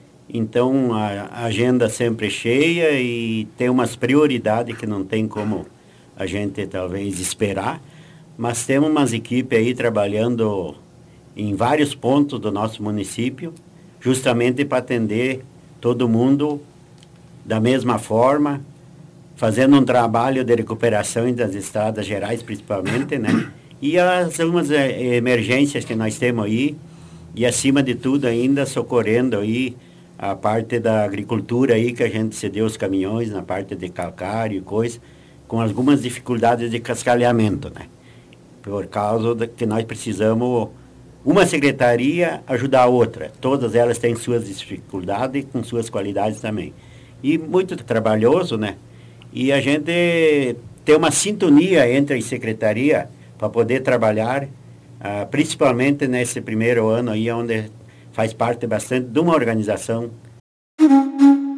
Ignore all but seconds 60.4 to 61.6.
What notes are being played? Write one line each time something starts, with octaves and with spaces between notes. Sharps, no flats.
D#4
C#4
C#4